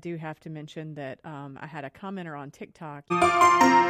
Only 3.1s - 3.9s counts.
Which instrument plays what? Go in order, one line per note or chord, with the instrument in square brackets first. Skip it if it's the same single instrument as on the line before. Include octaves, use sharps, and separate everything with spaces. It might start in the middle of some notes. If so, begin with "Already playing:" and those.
Already playing: [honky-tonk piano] F3 [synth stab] D6 D#6
[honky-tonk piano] F4 [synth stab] D6
[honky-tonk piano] F4 [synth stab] C6
[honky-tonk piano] C4 [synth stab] A#5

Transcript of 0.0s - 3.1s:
do have to mention that um, I had a commenter on TikTok